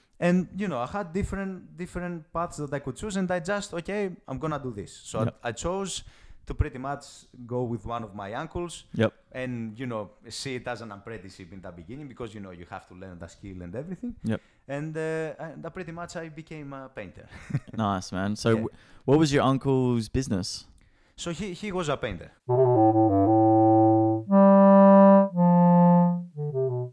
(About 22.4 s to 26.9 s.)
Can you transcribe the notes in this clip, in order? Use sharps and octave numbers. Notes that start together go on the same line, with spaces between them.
B2
C3
B2
A2
A2
G2
A2
G3
F3
D3
C3
B2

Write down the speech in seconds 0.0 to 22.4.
And you know, I had different different paths that I could choose, and I just okay, I'm gonna do this. So. I, I chose to pretty much go with one of my uncles Yep. and you know see it as an apprenticeship in the beginning because you know you have to learn the skill and everything. Yep. And, uh, and uh, pretty much I became a painter. Nice man. So, Yeah. w- what was your uncle's business? so he he was a painter.